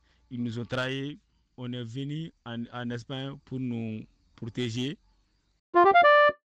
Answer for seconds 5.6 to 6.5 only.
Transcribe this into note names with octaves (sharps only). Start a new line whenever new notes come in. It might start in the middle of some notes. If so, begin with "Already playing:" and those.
F4
G4
F5
D5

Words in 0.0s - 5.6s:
ils nous ont trahis, on est venu en, Espagne pour nous protéger.